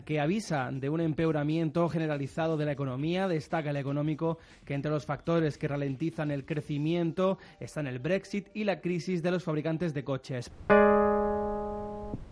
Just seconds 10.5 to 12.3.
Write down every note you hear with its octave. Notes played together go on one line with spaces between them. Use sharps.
G#3 G#4 D5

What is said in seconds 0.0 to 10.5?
que avisa de un empeoramiento generalizado de la economía. Destaca el económico que entre los factores que ralentizan el crecimiento están el Brexit y la crisis de los fabricantes de coches.